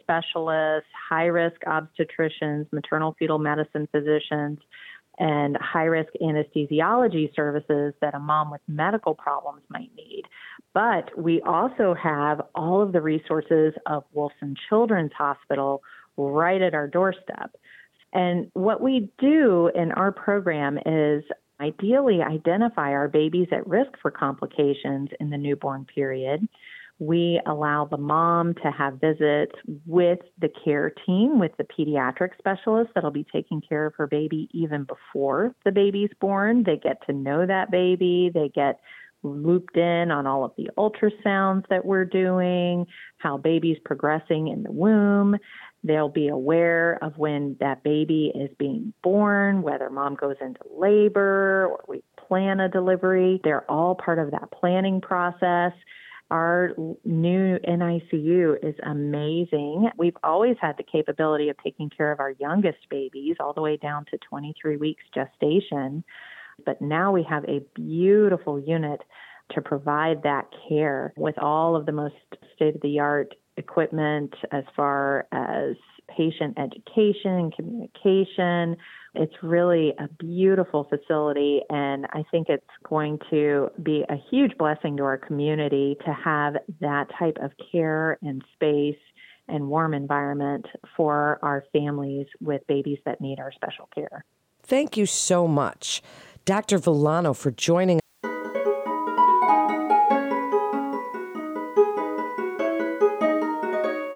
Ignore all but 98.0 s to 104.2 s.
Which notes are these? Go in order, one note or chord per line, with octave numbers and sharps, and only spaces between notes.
D#4 B4
B4
C#5
G#4
D#4 B5
A#4
B5
F#4
F#5
D#4 G#5
D#4 F#5
A#4 G#5
C#4 C#5
B4
G#4
C#4
B4
F#4
D#4
B4
G#4
D#4 B4
B4
F#4
E4 C#5
B4
G#4
D#4 D#5
A#4
F#4
D#5
D#4 C#5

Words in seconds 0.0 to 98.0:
specialists, high risk obstetricians, maternal fetal medicine physicians and high risk anesthesiology services that a mom with medical problems might need. But we also have all of the resources of Wolfson Children's Hospital right at our doorstep. And what we do in our program is ideally identify our babies at risk for complications in the newborn period. We allow the mom to have visits with the care team, with the pediatric specialist that'll be taking care of her baby even before the baby's born. They get to know that baby. They get looped in on all of the ultrasounds that we're doing, how baby's progressing in the womb. They'll be aware of when that baby is being born, whether mom goes into labor or we plan a delivery. They're all part of that planning process. Our new NICU is amazing. We've always had the capability of taking care of our youngest babies all the way down to 23 weeks gestation. But now we have a beautiful unit to provide that care with all of the most state of the art equipment as far as patient education communication. It's really a beautiful facility, and I think it's going to be a huge blessing to our community to have that type of care and space and warm environment for our families with babies that need our special care. Thank you so much. Dr. Villano, for joining